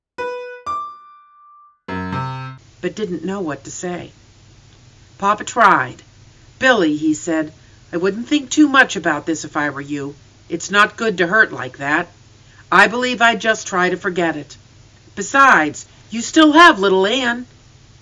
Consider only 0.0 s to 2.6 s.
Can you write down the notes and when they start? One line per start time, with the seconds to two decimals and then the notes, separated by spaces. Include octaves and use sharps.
0.18 B4
0.66 D6
1.88 F#2
2.12 C3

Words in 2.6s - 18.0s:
but didn't know what to say. Papa tried. Billy, he said, I wouldn't think too much about this if I were you. It's not good to hurt like that. I believe I'd just try to forget it. Besides, you still have little Ann.